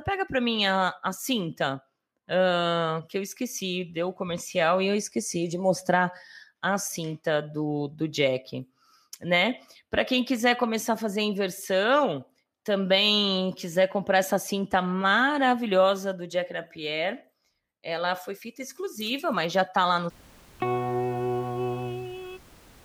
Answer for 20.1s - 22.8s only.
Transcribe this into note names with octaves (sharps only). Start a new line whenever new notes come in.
B2 F#4